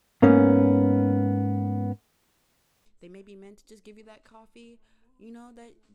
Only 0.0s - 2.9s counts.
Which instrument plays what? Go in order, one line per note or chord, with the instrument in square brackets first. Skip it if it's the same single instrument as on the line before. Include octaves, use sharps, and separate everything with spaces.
[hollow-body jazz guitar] G#2 A#3 B3 C#4